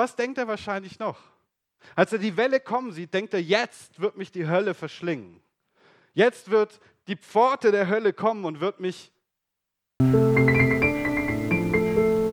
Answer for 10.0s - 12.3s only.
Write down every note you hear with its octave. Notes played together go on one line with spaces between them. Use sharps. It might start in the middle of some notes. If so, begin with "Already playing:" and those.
Already playing: C3
A3
C3 C7
B6
D7
C3 C7
C7
D4 D7
D4 B6
C7
A2 C7
F3 D7
A3 C7
A3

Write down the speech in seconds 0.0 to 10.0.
was denkt er wahrscheinlich noch? Als er die Welle kommen sieht, denkt er, jetzt wird mich die Hölle verschlingen. Jetzt wird die Pforte der Hölle kommen und wird mich